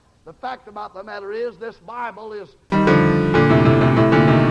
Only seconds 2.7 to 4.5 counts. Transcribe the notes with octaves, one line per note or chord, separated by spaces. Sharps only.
D#3 G3
D3 F3
A#2 D3
A2 C3
A2 C3
A2 C3
A2 C3
A#2 D3
C3 D#3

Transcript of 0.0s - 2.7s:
The fact about the matter is this Bible is